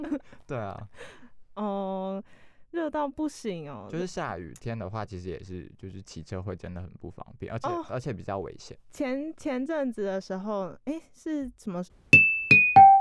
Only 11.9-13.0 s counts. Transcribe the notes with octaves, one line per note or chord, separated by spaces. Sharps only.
E7
D#7
G5